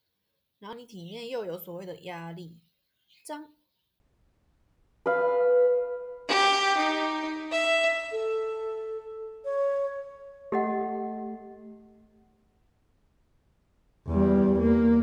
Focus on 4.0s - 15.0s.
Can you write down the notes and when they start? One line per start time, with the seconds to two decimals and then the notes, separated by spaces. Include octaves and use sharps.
5.06 B4 F5
6.28 G4
6.77 D#4
7.51 E5
8.12 A4
9.45 C#5
10.52 A3 G4 D#5 F#5
14.08 E2 G3
14.59 A#3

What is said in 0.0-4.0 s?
然后你体内又有所谓的压力，这样